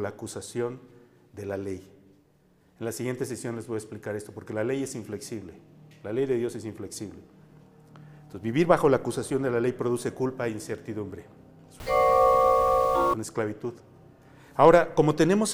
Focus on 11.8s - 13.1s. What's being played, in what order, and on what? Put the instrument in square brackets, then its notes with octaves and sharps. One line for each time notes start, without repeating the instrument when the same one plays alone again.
[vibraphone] A#4 C5 D5 F#5 C#6 D6
C#4 F4 A5 A#5 C#6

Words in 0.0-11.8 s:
la acusación de la ley. En la siguiente sesión les voy a explicar esto, porque la ley es inflexible. La ley de Dios es inflexible. Entonces, vivir bajo la acusación de la ley produce culpa e incertidumbre. Es